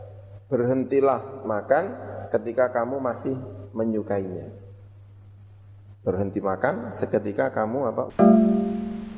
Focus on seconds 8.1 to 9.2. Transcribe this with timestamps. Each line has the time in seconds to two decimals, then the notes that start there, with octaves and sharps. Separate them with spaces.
8.19 G3 A3 F4 G4 D5 F5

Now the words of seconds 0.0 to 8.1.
berhentilah makan ketika kamu masih menyukainya. Berhenti makan seketika kamu apa?